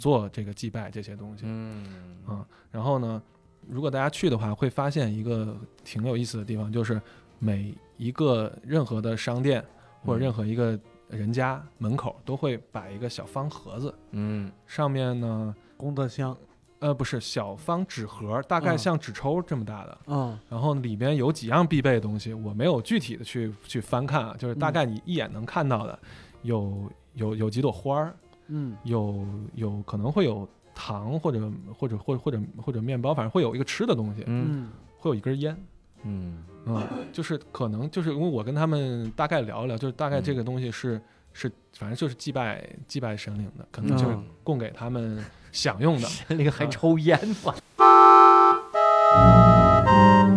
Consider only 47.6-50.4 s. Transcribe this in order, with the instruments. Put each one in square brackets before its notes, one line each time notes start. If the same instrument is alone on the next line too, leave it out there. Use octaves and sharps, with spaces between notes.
[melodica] F4 G4 A4
G#4 D#5 E5
[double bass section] A#1 F#2
[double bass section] G#2 G3 [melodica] C5 A#5